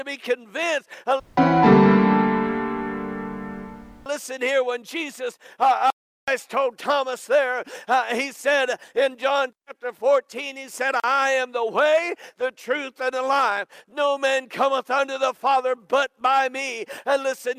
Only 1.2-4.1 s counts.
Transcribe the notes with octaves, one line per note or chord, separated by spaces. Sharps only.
E3 C4 C#4 F#5 B5
D3 G3 A3 A#3 A5 B5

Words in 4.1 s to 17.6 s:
listen here, when Jesus uh, Christ told Thomas there, uh, he said in John chapter 14, he said, I am the way, the truth, and the life. No man cometh unto the Father but by me. And listen